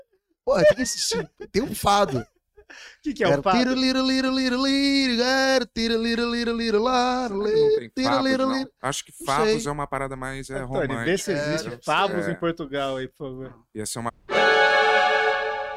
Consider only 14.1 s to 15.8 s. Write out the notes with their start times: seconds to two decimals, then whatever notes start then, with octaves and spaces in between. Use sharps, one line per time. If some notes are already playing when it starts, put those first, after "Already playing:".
14.31 A4 C#5 D5 F#5 G#5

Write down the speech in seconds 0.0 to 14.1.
Pô, tem esse Tem um fado. O que, que é o fado? Tira, lira, lira, lira, lira, tira, lira, lira, lira, lá, tira, lira, lira. Acho que favos é uma parada mais é, romântica. Vê se existe é, favos é. em Portugal aí, por favor. Ia ser uma